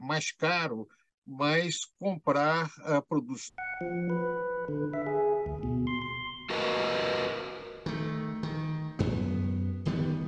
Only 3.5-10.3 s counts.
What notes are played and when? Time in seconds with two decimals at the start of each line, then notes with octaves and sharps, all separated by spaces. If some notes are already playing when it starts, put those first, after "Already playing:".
3.58 F#5
3.81 F3
4.10 B4
4.68 D3
4.94 E5
5.07 G#4
5.46 D2
5.63 B2
5.87 C6
6.02 C6
6.50 F#4 A#4 B4 D#5
7.86 D#3 A3
8.43 D#3
8.99 F#2 B3
9.85 D1 D#3 G3 B3